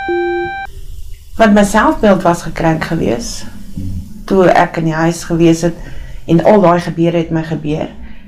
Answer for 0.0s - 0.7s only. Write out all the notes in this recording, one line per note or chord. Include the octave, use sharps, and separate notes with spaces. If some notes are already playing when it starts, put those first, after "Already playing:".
Already playing: G5
F4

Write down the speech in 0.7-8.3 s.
Want my selfbeeld was gekrenk gewees, toe ek in die huis gewees het en al die gebeur het my gebeur.